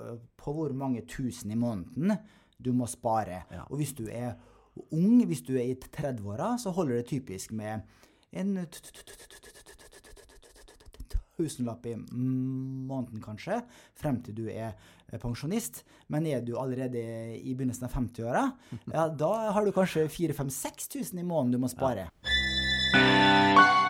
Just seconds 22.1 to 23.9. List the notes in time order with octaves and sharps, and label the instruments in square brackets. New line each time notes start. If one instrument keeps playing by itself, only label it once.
[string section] C2 A6 B6
[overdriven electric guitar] G2 [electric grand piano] C3 F#6
[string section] F#5 C7 [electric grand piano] C#6 F#6